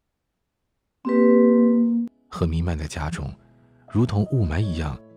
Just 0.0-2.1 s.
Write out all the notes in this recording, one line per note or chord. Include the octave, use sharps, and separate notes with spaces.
A#3 C4 G4 B4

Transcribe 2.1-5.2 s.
和弥漫在家中，如同雾霾一样，